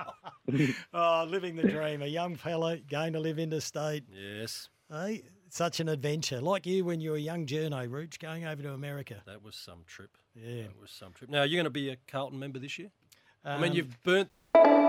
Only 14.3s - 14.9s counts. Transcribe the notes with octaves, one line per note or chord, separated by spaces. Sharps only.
E4
D4